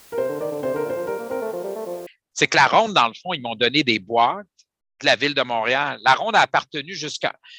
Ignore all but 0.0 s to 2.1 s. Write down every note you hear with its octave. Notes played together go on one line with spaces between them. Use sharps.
A#4
C3 C5
D3
D#3 D5
D3
C3 C5
D3 A#4
A#2 C5
F3
G3 A#4
A#3
C4 A#4
A3
F3
G3
A3
F3